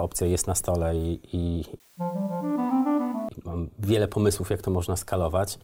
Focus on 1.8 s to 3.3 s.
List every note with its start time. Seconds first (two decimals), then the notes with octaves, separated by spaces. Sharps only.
1.99 F3
2.15 G3
2.28 F3
2.42 D4
2.57 B3
2.70 C4
2.86 D4
2.99 B3
3.13 A3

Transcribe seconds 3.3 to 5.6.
mam wiele pomysłów, jak to można skalować.